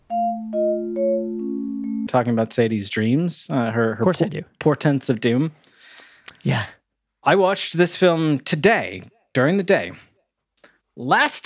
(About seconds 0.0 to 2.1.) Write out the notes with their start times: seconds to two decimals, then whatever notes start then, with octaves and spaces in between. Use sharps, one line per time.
0.10 A3 F5
0.53 F4 D#5
0.96 A3 C#5
1.39 C#4
1.84 A3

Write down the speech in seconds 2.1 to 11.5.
talking about Sadie's dreams, uh, her her Of course I do. portents of doom. Yeah. I watched this film today during the day. Last